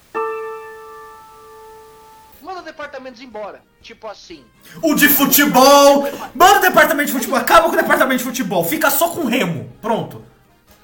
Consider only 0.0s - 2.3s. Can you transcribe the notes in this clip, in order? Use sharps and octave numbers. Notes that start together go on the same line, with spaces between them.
A4 D6 E6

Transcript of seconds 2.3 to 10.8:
Manda departamentos embora. Tipo assim. O de futebol! Manda o departamento de futebol, acaba com o departamento de futebol, fica só com remo. Pronto.